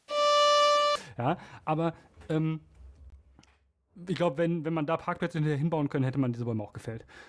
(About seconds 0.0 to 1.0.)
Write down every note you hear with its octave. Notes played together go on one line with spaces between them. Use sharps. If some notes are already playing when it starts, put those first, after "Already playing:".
D5